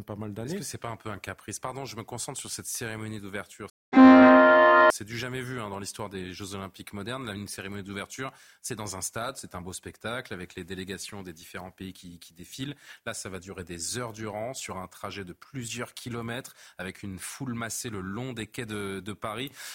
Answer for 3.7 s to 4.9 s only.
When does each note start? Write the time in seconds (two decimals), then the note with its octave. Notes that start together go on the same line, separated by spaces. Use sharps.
3.95 C4 C#4 F4 A#4 D#5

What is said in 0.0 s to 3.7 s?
pas mal d'années. Est-ce que c'est pas un peu un caprice? Pardon, je me concentre sur cette cérémonie d'ouverture.